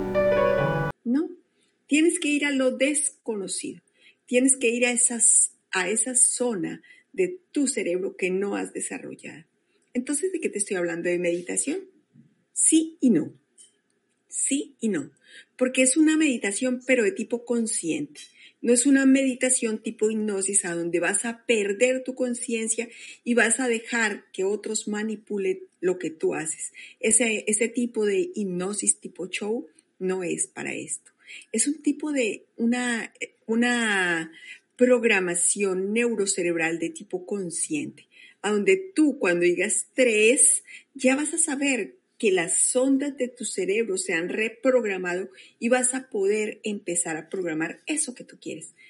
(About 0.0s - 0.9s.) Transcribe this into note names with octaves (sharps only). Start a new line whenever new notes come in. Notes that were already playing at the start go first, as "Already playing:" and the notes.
Already playing: B2 G3 D4
D5
B4
C#5
D2 C#3 E3 B4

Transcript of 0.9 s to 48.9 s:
No, tienes que ir a lo desconocido, tienes que ir a, esas, a esa zona de tu cerebro que no has desarrollado. Entonces, ¿de qué te estoy hablando? ¿De meditación? Sí y no. Sí y no. Porque es una meditación, pero de tipo consciente. No es una meditación tipo hipnosis a donde vas a perder tu conciencia y vas a dejar que otros manipulen lo que tú haces. Ese, ese tipo de hipnosis tipo show no es para esto. Es un tipo de una, una programación neurocerebral de tipo consciente, a donde tú cuando digas tres ya vas a saber que las ondas de tu cerebro se han reprogramado y vas a poder empezar a programar eso que tú quieres